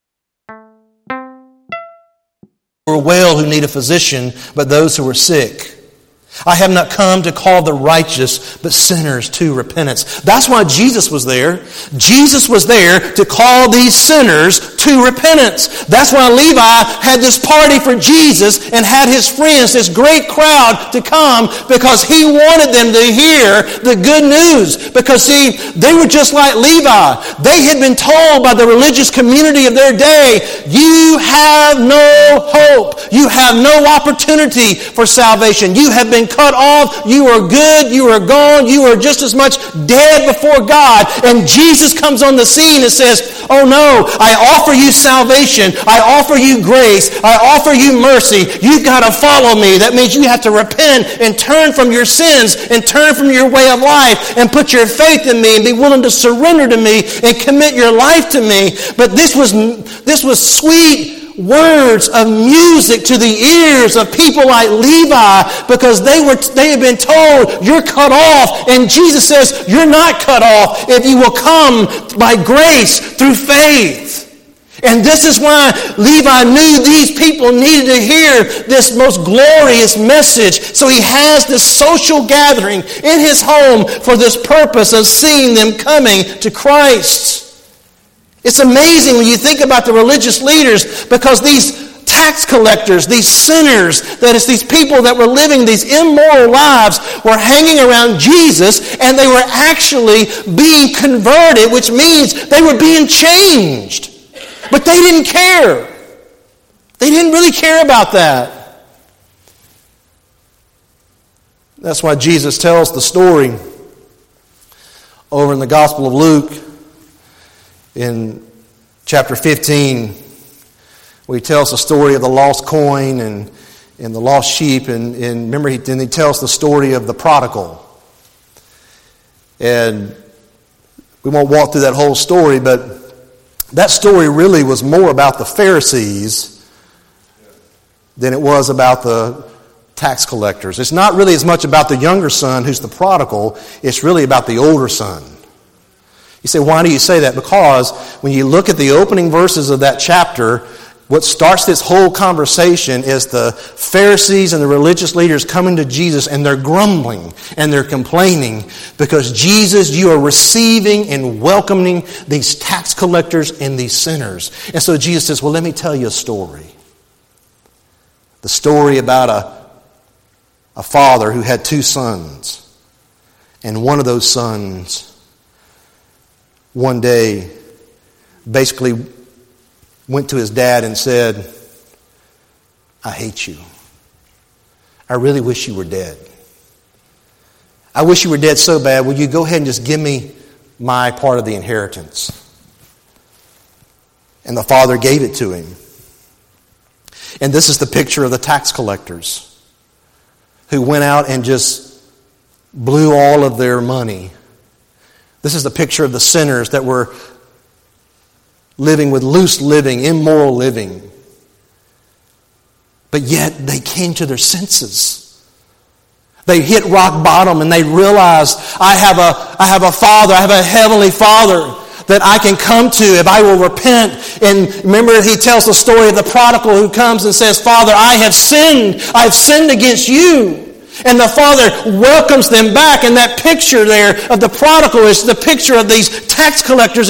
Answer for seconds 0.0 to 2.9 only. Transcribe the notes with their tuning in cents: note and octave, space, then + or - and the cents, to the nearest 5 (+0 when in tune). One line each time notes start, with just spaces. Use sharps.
A3 -5
C4 -10
E5 +35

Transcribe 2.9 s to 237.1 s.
are well who need a physician, but those who are sick. I have not come to call the righteous, but sinners to repentance. That's why Jesus was there. Jesus was there to call these sinners to repentance. That's why Levi had this party for Jesus and had his friends, this great crowd to come because he wanted them to hear the good news. Because see, they were just like Levi. They had been told by the religious community of their day, you have no hope. You have no opportunity for salvation. You have been been cut off. You are good. You are gone. You are just as much dead before God. And Jesus comes on the scene and says, Oh no, I offer you salvation. I offer you grace. I offer you mercy. You've got to follow me. That means you have to repent and turn from your sins and turn from your way of life and put your faith in me and be willing to surrender to me and commit your life to me. But this was, this was sweet words of music to the ears of people like Levi because they were they had been told you're cut off and Jesus says you're not cut off if you will come by grace through faith. And this is why Levi knew these people needed to hear this most glorious message. So he has this social gathering in his home for this purpose of seeing them coming to Christ. It's amazing when you think about the religious leaders because these tax collectors, these sinners, that is, these people that were living these immoral lives were hanging around Jesus and they were actually being converted, which means they were being changed. But they didn't care. They didn't really care about that. That's why Jesus tells the story over in the Gospel of Luke in chapter 15, where he tells the story of the lost coin and, and the lost sheep. And, and remember, he, then he tells the story of the prodigal. And we won't walk through that whole story, but that story really was more about the Pharisees than it was about the tax collectors. It's not really as much about the younger son who's the prodigal, it's really about the older son. You say, why do you say that? Because when you look at the opening verses of that chapter, what starts this whole conversation is the Pharisees and the religious leaders coming to Jesus and they're grumbling and they're complaining because Jesus, you are receiving and welcoming these tax collectors and these sinners. And so Jesus says, Well, let me tell you a story. The story about a, a father who had two sons, and one of those sons one day basically went to his dad and said, I hate you. I really wish you were dead. I wish you were dead so bad. Will you go ahead and just give me my part of the inheritance? And the father gave it to him. And this is the picture of the tax collectors who went out and just blew all of their money. This is the picture of the sinners that were living with loose living, immoral living. But yet they came to their senses. They hit rock bottom and they realized, I have a, I have a father, I have a heavenly father that I can come to if I will repent. And remember, he tells the story of the prodigal who comes and says, Father, I have sinned. I've sinned against you. And the father welcomes them back. And that picture there of the prodigal is the picture of these tax collectors